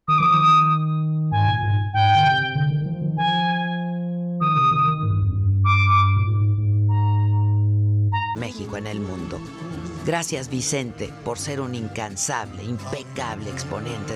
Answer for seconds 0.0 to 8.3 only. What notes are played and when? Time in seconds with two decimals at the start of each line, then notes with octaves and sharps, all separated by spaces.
0.08 D#3 D#6
0.18 F3 D6
0.29 D#3 D#6
1.32 G#2 G#5
1.47 A#2
1.63 G#2
1.94 G#2 G5
2.15 D3
2.25 C3
2.55 D3
2.70 D#3
2.82 D#3
2.86 F3
3.02 D#3
3.17 F3 G#5
4.41 D#3 D#6
4.56 C3
4.71 D#3
4.88 D#3
5.03 G#2
5.12 G2
5.22 F2
5.31 G2
5.65 D6
6.17 A#2
6.27 G#2
6.58 G#2
6.89 A#5
8.12 A#5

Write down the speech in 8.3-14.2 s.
México en el mundo. Gracias Vicente por ser un incansable, impecable exponente